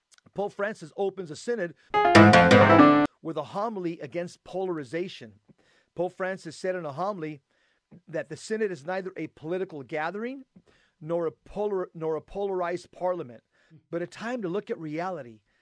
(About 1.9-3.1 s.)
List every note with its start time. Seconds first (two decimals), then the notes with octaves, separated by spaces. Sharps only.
1.94 G#4
2.05 F4
2.15 G#2 E3 E4
2.33 F2 F3 F4
2.51 G#2 B3
2.61 C3 C4
2.69 E3 E4
2.78 D3 D4